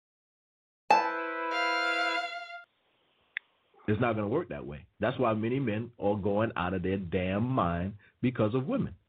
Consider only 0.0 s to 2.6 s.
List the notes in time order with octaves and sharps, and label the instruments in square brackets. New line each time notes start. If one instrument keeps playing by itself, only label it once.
[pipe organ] E4 B4 C5 [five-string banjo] A5
[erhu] F5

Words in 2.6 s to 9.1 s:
It's not going to work that way. That's why many men are going out of their damn mind because of women.